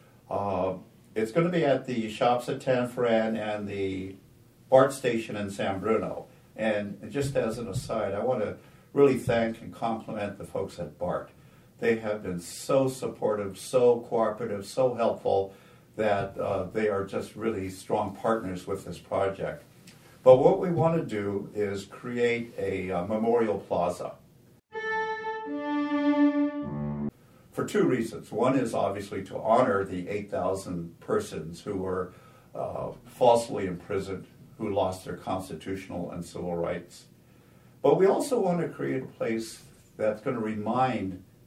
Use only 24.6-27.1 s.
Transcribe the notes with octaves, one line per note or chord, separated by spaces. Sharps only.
A4
D4
D2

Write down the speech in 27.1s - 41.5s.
for two reasons. One is obviously to honor the 8,000 persons who were uh, falsely imprisoned, who lost their constitutional and civil rights. But we also want to create a place that's going to remind